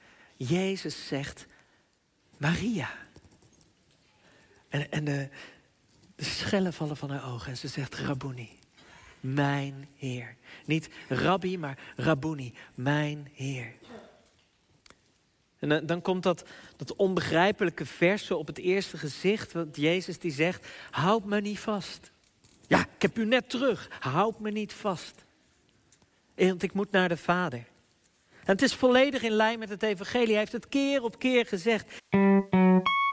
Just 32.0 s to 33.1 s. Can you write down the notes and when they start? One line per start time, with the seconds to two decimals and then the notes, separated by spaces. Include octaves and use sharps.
32.14 G3
32.53 F#3
32.86 C#6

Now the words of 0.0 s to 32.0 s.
Jezus zegt Maria. En, en de, schellen vallen van haar ogen en ze zegt Rabboni, mijn Heer. Niet Rabbi, maar Rabboni, mijn Heer. En dan, komt dat, dat onbegrijpelijke verse op het eerste gezicht, wat Jezus die zegt, houd me niet vast. Ja, ik heb u net terug. Houd me niet vast. Want ik moet naar de Vader. En het is volledig in lijn met het evangelie. Hij heeft het keer op keer gezegd.